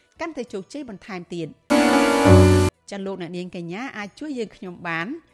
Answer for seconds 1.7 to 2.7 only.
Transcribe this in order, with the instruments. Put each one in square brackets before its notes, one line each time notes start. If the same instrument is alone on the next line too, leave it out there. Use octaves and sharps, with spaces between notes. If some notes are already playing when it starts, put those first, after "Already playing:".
Already playing: [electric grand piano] A#3 B3 C#4 D4 E4
C#4
[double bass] F#2 [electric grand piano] D4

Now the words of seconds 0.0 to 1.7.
កាន់តែជោគជ័យបន្ថែមទៀត